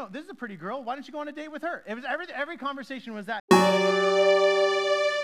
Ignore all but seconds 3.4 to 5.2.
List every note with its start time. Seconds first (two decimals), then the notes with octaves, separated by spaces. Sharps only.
3.51 F#3 F#4 G4 D5 G#5